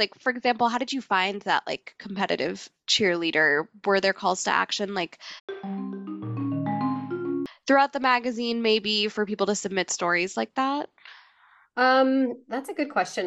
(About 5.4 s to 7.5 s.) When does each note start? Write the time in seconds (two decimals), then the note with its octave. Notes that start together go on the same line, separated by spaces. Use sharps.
5.49 G4
5.63 G3
5.78 C4
5.93 G4
6.07 D#4
6.22 A#2
6.37 C#4
6.52 D#3
6.66 G#3
6.81 C4
6.96 C4
7.11 F4
7.25 C#4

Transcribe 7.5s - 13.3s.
throughout the magazine, maybe for people to submit stories like that? Um, that's a good question.